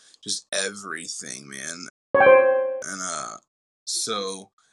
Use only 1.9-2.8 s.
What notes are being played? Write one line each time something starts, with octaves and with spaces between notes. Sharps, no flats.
C#5
G5
C5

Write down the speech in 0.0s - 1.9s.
just everything, man.